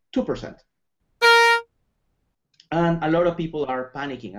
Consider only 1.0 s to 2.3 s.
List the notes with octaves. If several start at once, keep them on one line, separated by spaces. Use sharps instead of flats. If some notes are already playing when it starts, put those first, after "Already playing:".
A#4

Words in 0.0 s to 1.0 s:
2 percent.